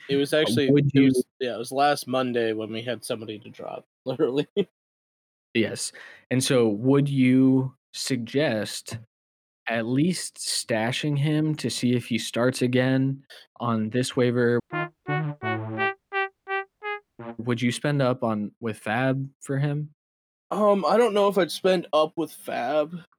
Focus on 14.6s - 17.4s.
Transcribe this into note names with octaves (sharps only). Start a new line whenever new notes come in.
D#3 F4
D3 F#4
D#3
D3
A2 F#4
G4
G4
G4
G#4
A#2